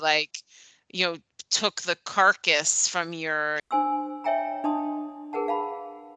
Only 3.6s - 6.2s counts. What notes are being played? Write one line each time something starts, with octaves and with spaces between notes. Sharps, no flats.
D4 C5 G#5 C6 E6
C#5 D#5 E5 G5 G#5 A#5
D4 D#5 A5 C6 D#6
G#4 A#4 B4 F#5 A5
F5 A5 B5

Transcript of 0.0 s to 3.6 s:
like you know took the carcass from your